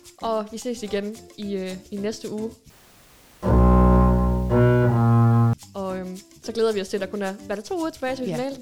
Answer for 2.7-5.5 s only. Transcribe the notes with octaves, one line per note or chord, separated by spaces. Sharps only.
B1
B2
A#2